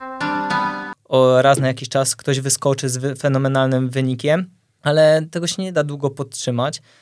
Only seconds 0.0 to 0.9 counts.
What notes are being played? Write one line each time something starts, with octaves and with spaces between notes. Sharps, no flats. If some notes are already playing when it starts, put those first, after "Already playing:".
Already playing: C4
G3 D4
G3 B3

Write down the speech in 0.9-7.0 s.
raz na jakiś czas ktoś wyskoczy z fenomenalnym wynikiem, ale tego się nie da długo podtrzymać